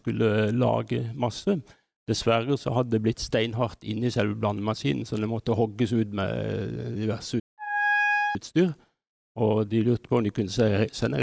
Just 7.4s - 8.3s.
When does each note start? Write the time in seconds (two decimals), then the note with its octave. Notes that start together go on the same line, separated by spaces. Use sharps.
7.61 G#5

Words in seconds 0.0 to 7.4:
skulle lage masse. Dessverre så hadde det blitt steinhardt inni selve blandemaskinen, så det måtte hogges ut med diverse